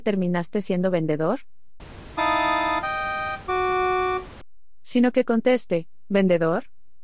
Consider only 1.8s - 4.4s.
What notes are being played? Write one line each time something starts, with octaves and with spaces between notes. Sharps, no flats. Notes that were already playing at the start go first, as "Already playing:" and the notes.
D#4 E4 F5 A5 D#6
D#5 G5
F#4 D6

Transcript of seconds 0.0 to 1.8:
terminaste siendo vendedor?